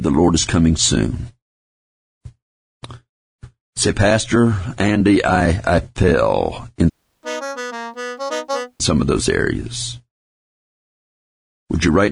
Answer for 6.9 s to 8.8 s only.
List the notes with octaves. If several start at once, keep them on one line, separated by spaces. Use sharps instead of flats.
B3 D#4
C#4
B3
A#3
B3
C#4
B3 D#4
C#4
B3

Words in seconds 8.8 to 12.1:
some of those areas. Would you right